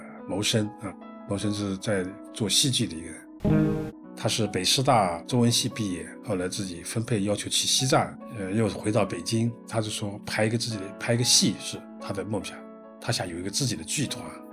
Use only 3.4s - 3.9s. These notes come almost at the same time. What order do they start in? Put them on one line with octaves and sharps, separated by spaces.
G#3 D3 D#3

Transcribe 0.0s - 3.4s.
谋生啊。谋生是在做戏剧的一个人，